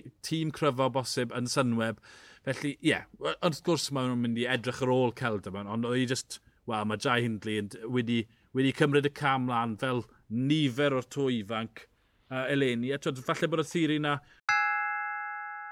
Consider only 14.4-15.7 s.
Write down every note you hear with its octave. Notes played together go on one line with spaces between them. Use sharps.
G#5 E6 F#6 G#6 C7 E7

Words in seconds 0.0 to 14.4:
tîm cryfo bosib yn synweb. Felly, ie, yeah, wrth gwrs mae nhw'n mynd i edrych ar ôl Celdman, ond oedd hi just, wel, mae Jai Hindley wedi, wedi cymryd y cam lan fel nifer o'r to ifanc uh, eleni. A twyd, falle bod y thiri na